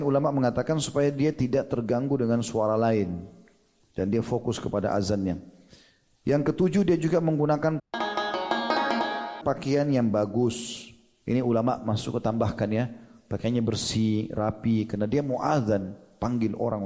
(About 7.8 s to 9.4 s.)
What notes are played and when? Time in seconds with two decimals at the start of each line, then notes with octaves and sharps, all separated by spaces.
7.94 A#3
8.00 G#3
8.17 G#3
8.34 F#3
8.51 A#3
8.70 D#4
8.76 C#4
8.90 A#3
9.01 G#3